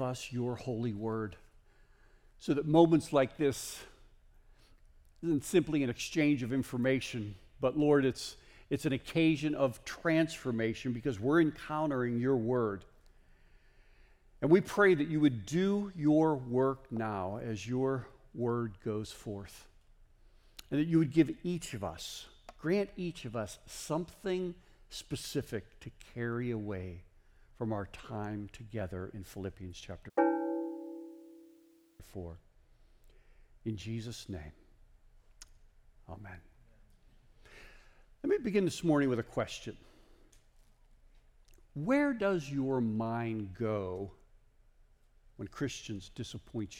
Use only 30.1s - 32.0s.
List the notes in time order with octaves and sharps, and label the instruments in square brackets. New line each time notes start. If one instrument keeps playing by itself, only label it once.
[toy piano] D4 E4 B4 C#5 G#5 A5